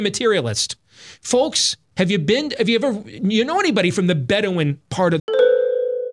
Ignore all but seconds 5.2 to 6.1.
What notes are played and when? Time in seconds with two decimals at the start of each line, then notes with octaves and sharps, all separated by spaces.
5.28 A4
5.34 C5
5.39 B4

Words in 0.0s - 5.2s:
a materialist. Folks, have you been, have you ever, you know anybody from the Bedouin part of